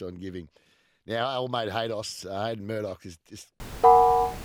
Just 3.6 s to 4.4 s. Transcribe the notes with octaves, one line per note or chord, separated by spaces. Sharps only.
A#4 F#5 G#5 B5 D6